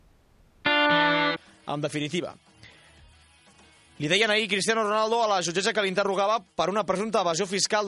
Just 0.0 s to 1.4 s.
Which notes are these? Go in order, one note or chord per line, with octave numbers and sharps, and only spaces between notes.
D4 F4
E3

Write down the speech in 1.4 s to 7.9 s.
en definitiva. Li deien ahir Cristiano Ronaldo a la jutgessa que l'interrogava per una presumpta evasió fiscal